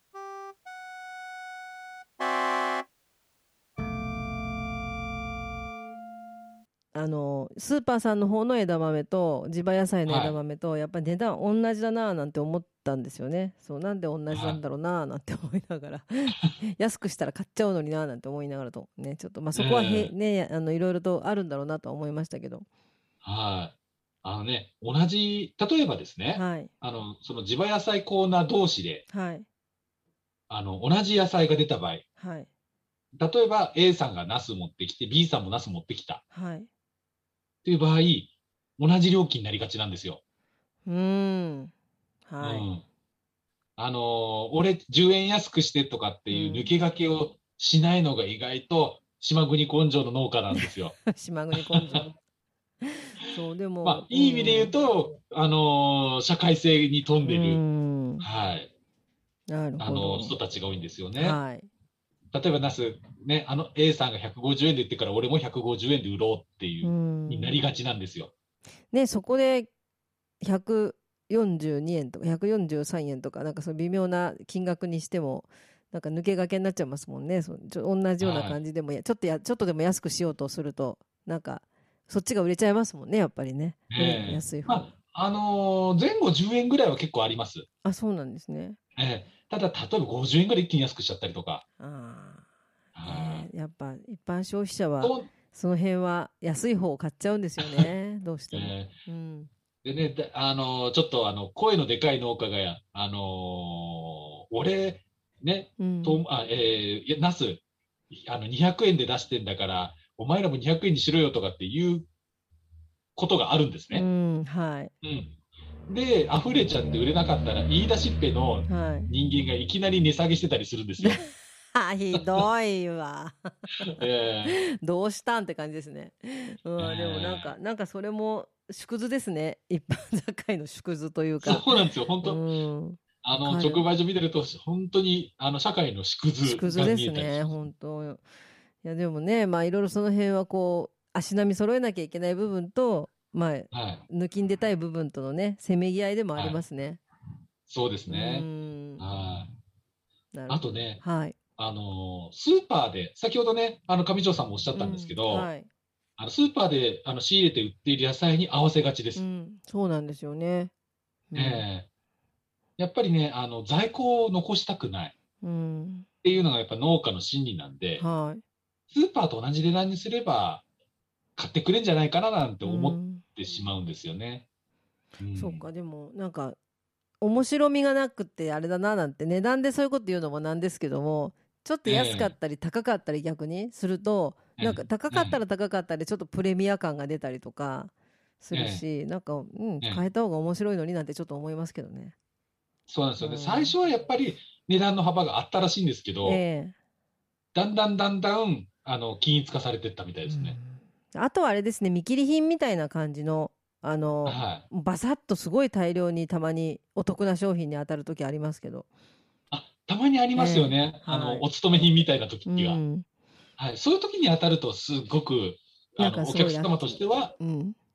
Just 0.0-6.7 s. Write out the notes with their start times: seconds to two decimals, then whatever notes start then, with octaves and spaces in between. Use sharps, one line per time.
0.14 G4
0.66 F#5
2.20 C4 F#4 D5 E5 G#5 C6
3.78 F1 B1 A3 F5 D6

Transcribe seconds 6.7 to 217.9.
あの、スーパーさんの方の枝豆と、地場野菜の枝豆と、やっぱり値段同じだなぁなんて思ったんですよね。そう、なんで同じなんだろうなぁなんて思いながら、安くしたら買っちゃうのになぁなんて思いながらと、ね、ちょっと、まあそこはへ、ええね、あの、いろいろとあるんだろうなとは思いましたけど。はい。あのね、同じ、例えばですね、はい、あの、その地場野菜コーナー同士で、はい、あの、同じ野菜が出た場合、はい、例えば A さんがナス持ってきて、B さんもナス持ってきたはい。っていう場合、同じ料金になりがちなんですよ。うーん。はい。うん。あのー 俺10円安くしてとかっていう抜け駆けをしないのが意外と島国根性の農家なんですよ。島国根性。そう、でも。まあ、いい意味で言うと、あのー社会性に富んでうる、ん、はい、なるほあのど。人たちが多いんですよね。はい。例えばナス、ね、あの A さんが150円で言ってから俺も150円で売ろうっていうう、んになりがちなんですよ。ね、そこで 142円とか143円とか、なんかその微妙な金額にしても、なんか抜け駆けになっちゃいますもんね。そうちょ同じような感じでもや、ちょっとや、ちょっとでも安くしようとすると、なんか、そっちが売れちゃいますもんね、やっぱりね。ええ安い方。まあ、あのー前後10円ぐらいは結構あります。あ、そうなんですね。ええただ、例えば50円ぐらい一気に安くしちゃったりとか。ああ、はいねやっぱ一般消費者は、その辺は安い方を買っちゃうんですよね。どうしても。えうん。えでね、だあのーちょっとあの、声のでかい農家がや、あのー俺、ね、うん。と、あ、えーいや、ナス、あの、200円で出してんだから、お前らも200円にしろよとかっていう ことがあるんですね。うん、はい。うん。で、溢れちゃって売れなかったら、言い出しっぺのはい。人間がいきなり値下げしてたりするんですよ。あ、 ひどいわ。えどうしたんって感じですね。うん、ええでもなんか、なんかそれも縮図ですね。一般雑貨の縮図というえか。そうなんですよ。本当、うん。あの、直売所見てると、本当に、あの、社会の縮図縮図がですね、見えたりします。本当。いや、でもね、まあいろいろその辺はこう、足並み揃えなきゃいけない部分と、まあ、はい。抜きん出たい部分とのね、せめぎ合いでもありますね。そうですうね。ん。はい。あとね、はい。あの、スーパーで、先ほどね、あの、上条さんもおっしゃったんですけど、うんはい。あの、スーパーで、あの、仕入れて売っている野菜に合わせがちです。うん、そうなんですよね。うんええやっぱりね、あの、在庫を残したくないうん。っていうのがやっぱ農家の心理なんで、はい。スーパーと同じ値段にすれば、買ってくれんじゃないかななんて思っうん。てしまうんですよね。うん。そうか、でも、なんか、面白みがなくってあれだななんて、値段でそういうこと言うのもなんですけども、ちょっと安かったり高かったり逆にすると、ええ。なんか高かったら高かったりちょっとプレミア感が出たりとかするし、なんか、うん、ええ。変えた方が面白いのになんてちょっと思いますけどね。そうなんですよね。うん。最初はやっぱり値段の幅があったらしいんですけど、ええ。だんだんだんだん、あの、均一化されていったみたいですね。うんあとはあれですね、見切り品みたいな感じの、あの、はい。バサッとすごい大量にたまにお得な商品に当たるときありますけど。あ、たまにありますよね。ええあの、はいお勤め品みたいな時うが。ん。はい。そういう時に当たると、すっごく、あの、お客様としては、うん。